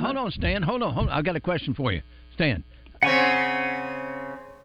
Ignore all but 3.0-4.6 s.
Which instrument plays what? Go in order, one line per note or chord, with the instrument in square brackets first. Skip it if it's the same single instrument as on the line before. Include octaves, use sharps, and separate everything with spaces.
[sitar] C#3 C4 [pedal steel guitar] F#5 G#5 C#6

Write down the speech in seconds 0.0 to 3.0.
hold on, Stan. Hold on. Hold on. I got a question for you, Stan.